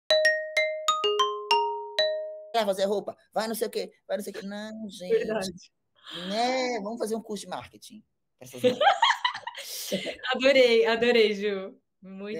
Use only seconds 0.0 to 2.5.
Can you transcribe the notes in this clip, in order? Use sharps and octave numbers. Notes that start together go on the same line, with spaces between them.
D#5
A#6
D#5 C7
D#6
G#4
C6
G#4 A#5
D#5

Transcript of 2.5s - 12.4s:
lá fazer roupa, vai não sei o quê, vai não sei o quê. Não, gente. Verdade. Né? Vamos fazer um curso de marketing. adorei, adorei, Ju. Muito